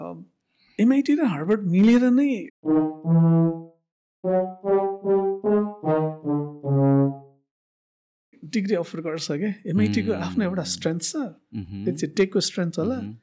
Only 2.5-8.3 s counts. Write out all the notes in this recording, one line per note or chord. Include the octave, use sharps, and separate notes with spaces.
D#3
E3
F#3
G3
G3
G#3
D#3
D3
C#3